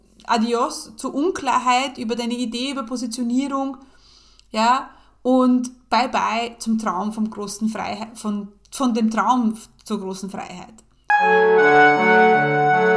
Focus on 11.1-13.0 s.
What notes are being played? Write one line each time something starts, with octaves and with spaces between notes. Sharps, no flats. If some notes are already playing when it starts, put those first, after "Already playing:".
Already playing: G#5
F#3 A3
D3 F#5
F#3 A3
D3
F#3 A3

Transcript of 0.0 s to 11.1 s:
Adios zur Unklarheit über deine Idee, über Positionierung, ja, und bye bye zum Traum vom großen Freiheit, von, von dem Traum zur großen Freiheit.